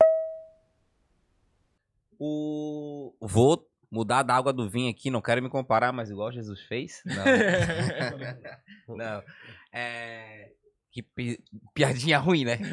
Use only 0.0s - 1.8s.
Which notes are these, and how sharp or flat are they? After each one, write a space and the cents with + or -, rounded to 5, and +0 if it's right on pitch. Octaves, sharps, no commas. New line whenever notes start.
E5 -45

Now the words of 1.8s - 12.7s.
O... Vou mudar da água do vinho aqui, não quero me comparar, mas igual Jesus fez. Não. não. É... Que pi- piadinha ruim, né?